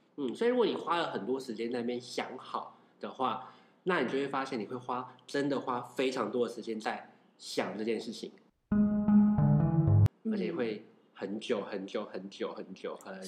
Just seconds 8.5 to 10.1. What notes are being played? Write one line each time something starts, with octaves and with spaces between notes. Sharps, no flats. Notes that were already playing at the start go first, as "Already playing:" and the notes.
G#3
G#3
D3
E3
G#2